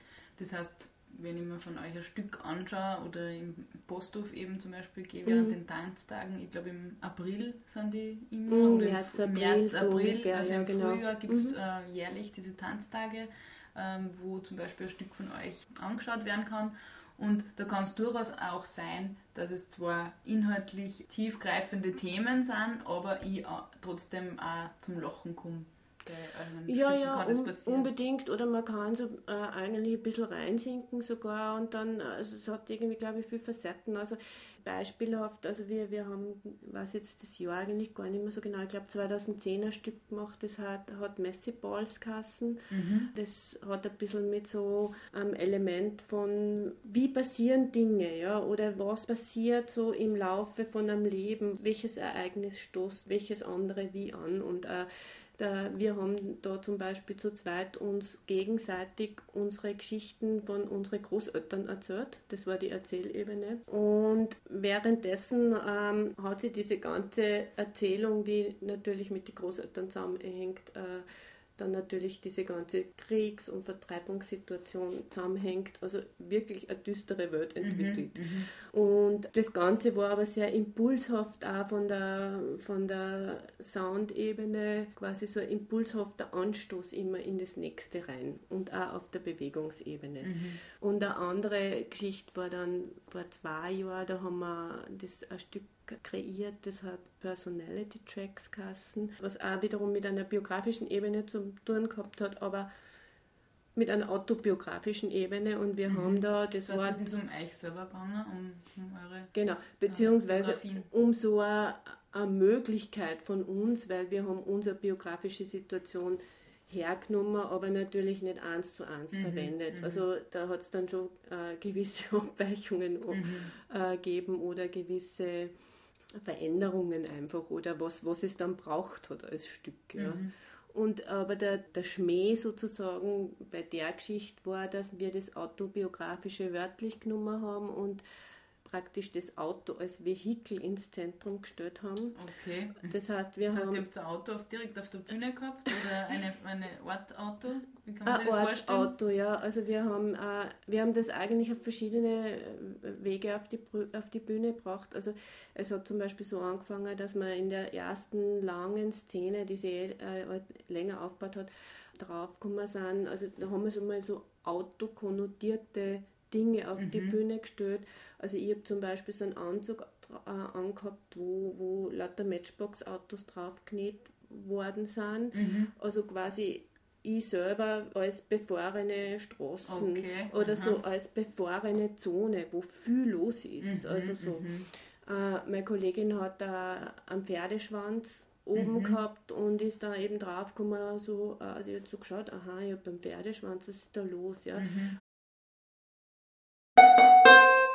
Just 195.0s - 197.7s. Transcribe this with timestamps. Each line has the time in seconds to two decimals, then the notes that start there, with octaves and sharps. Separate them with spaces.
196.77 F#5
196.98 F#5
197.25 C5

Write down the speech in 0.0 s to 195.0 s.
Das heißt, wenn ich mir von euch ein Stück anschaue oder im Posthof eben zum Beispiel gehe während mhm. den Tanztagen, ich glaube im April sind die immer, mhm, oder März, im April, März, April, so ungefähr, also im ja, genau. Frühjahr gibt es mhm. äh, jährlich diese Tanztage, ähm, wo zum Beispiel ein Stück von euch angeschaut werden kann. Und da kann es durchaus auch sein, dass es zwar inhaltlich tiefgreifende Themen sind, aber ich trotzdem auch zum Lachen komme ja, Stücken ja, kann un unbedingt. Oder man kann so äh, eigentlich ein bisschen reinsinken sogar und dann, also es hat irgendwie, glaube ich, viele Facetten. Also beispielhaft, also wir, wir haben, was jetzt das Jahr eigentlich gar nicht mehr so genau, ich glaube 2010 ein Stück gemacht, das hat, hat Messi Balls Kassen. Mhm. Das hat ein bisschen mit so einem Element von, wie passieren Dinge, ja, oder was passiert so im Laufe von einem Leben, welches Ereignis stoßt welches andere wie an und äh, wir haben da zum Beispiel zu zweit uns gegenseitig unsere Geschichten von unseren Großeltern erzählt. Das war die Erzählebene. Und währenddessen ähm, hat sich diese ganze Erzählung, die natürlich mit den Großeltern zusammenhängt, äh, dann natürlich diese ganze Kriegs- und Vertreibungssituation zusammenhängt, also wirklich eine düstere Welt mhm, entwickelt. Mhm, und das Ganze war aber sehr impulshaft auch von der, von der Soundebene, quasi so ein impulshafter Anstoß immer in das nächste rein und auch auf der Bewegungsebene. Mhm. Und eine andere Geschichte war dann vor zwei Jahren, da haben wir das ein Stück kreiert, das hat Personality Tracks Kassen, was auch wiederum mit einer biografischen Ebene zu tun gehabt hat, aber mit einer autobiografischen Ebene und wir mhm. haben da das, das heißt, Wort. Das ist um euch selber gegangen, um, um eure genau beziehungsweise um so eine, eine, Möglichkeit von uns, weil wir haben unsere biografische Situation hergenommen, aber natürlich nicht eins zu eins mhm, verwendet. Mhm. Also da hat es dann schon äh, gewisse Abweichungen mhm. äh, gegeben oder gewisse Veränderungen einfach oder was, was es dann braucht hat als Stück. Ja. Mhm. Und aber der, der Schmäh sozusagen bei der Geschichte war, dass wir das autobiografische wörtlich genommen haben und praktisch das Auto als Vehikel ins Zentrum gestellt haben. Okay. Das heißt, wir das heißt, haben... ihr habt ein Auto direkt auf der Bühne gehabt oder eine, eine Ortauto? Wie kann man sich das Ort vorstellen? Auto, ja. Also wir haben, äh, wir haben das eigentlich auf verschiedene äh, Wege auf die, auf die Bühne gebracht. Also es hat zum Beispiel so angefangen, dass man in der ersten langen Szene, die sie äh, länger aufgebaut hat, draufgekommen sind. Also da haben wir so mal so autokonnotierte Dinge auf mhm. die Bühne gestellt. Also ich habe zum Beispiel so einen Anzug äh, angehabt, wo, wo lauter Matchbox-Autos draufgenäht worden sind. Mhm. Also quasi ich selber als befahrene Straßen okay. oder Aha. so als befahrene Zone, wo viel los ist. Mhm. Also so. Mhm. Äh, meine Kollegin hat da einen Pferdeschwanz oben mhm. gehabt und ist da eben draufgekommen, so, äh, also ich habe so geschaut, aha, ich habe beim Pferdeschwanz, was ist da los, ja. Mhm.